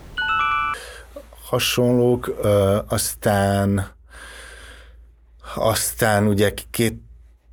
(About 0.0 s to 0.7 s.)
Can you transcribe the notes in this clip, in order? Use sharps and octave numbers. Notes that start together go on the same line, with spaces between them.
F#6 F#7
A5
E6 E7
D6 D7
D6 D7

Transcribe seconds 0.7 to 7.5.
hasonlók, aztán aztán ugye két,